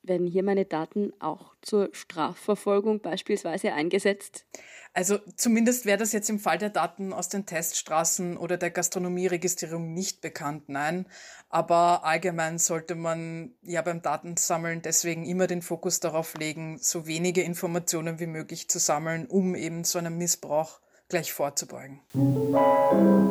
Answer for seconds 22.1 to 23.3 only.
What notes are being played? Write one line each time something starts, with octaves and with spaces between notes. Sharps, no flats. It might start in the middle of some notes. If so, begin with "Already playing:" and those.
C3 C4 C#4
A4
C#5 D#5 E5 G#5 B5
G3 C4 E4 G#4 C5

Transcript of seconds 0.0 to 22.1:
Werden hier meine Daten auch zur Strafverfolgung beispielsweise eingesetzt? Also zumindest wäre das jetzt im Fall der Daten aus den Teststraßen oder der Gastronomieregistrierung nicht bekannt, nein. Aber allgemein sollte man ja beim Datensammeln deswegen immer den Fokus darauf legen, so wenige Informationen wie möglich zu sammeln, um eben so einem Missbrauch gleich vorzubeugen.